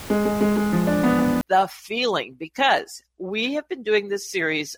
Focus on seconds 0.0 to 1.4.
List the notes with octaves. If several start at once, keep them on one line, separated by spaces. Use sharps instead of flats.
G#3
G#3
G#3
G#3
F3
D4
B3
B3